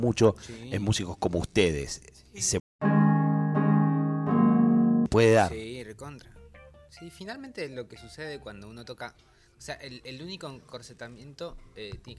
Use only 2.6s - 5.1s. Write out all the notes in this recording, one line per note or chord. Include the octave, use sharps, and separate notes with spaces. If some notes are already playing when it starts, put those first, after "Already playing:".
D#3 G#3 C#4 G#4
D#3 G#3 C#4 G#4
G#2 F#3 A#3